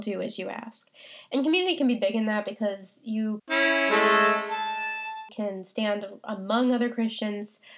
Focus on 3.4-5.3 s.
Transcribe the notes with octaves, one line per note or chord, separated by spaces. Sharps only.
C#4 E4
G#3 A3 A4
A5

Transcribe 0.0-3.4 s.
do as you ask. And community can be big in that because you